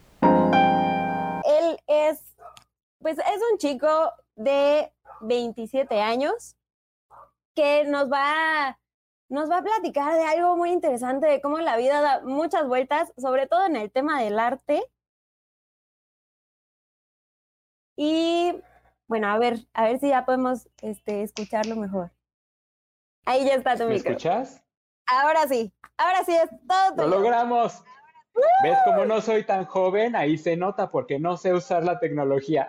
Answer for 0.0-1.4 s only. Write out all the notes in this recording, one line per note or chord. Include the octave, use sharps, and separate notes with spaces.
G2 F3 G#3 C4 A#5
G5